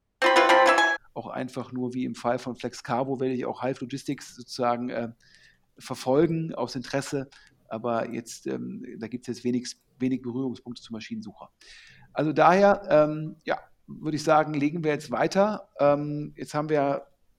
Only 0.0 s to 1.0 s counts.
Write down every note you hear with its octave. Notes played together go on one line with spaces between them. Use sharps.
C4 F4 B5
G3 E4 F4 B4
F3 C4 B5
E3 E4 E5
G#5